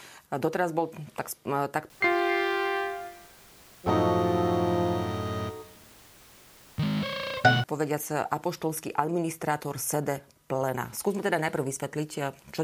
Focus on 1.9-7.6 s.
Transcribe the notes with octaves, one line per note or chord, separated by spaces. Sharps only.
F4 G4 C7
F#2 A2 F3 D#4 F#4 A4 D#5
D#3 G#3
C5 C#5
B2 A3 F#5